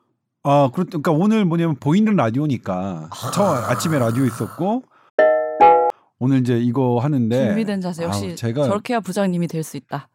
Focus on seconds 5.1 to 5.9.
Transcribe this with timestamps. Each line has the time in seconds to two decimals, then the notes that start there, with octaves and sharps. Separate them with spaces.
5.18 D#4 A#4 D#5 F#5
5.60 D#4 F#4 B4 F5 G#5